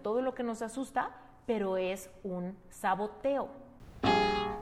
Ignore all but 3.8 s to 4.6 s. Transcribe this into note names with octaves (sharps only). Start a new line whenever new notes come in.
A#1 G3 G#4